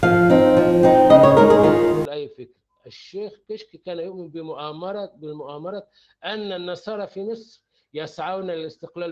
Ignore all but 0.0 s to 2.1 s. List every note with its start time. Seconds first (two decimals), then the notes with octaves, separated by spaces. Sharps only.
0.03 F3 F5
0.30 C4 D#4
0.57 F3
0.83 C4 D#4
1.10 C#3 D#5
1.23 C#5
1.37 G#3 D#4 A#4
1.50 G#4
1.63 D#3 F4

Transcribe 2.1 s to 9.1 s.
لأي فكر. الشيخ كشك كان يؤمن بمؤامرة بالمؤامرة أن النصارى في مصر يسعون للاستقلال